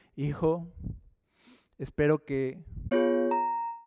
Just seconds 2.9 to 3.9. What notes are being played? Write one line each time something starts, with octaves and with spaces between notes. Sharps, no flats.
B3 F4 G#4 C#5
A#5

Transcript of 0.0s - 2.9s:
hijo, espero que